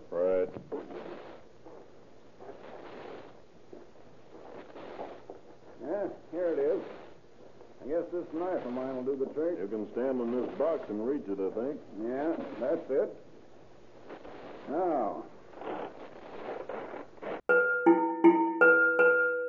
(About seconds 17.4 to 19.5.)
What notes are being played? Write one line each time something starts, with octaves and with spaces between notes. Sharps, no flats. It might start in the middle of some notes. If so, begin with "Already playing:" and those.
B4
E4
E4
B4
B4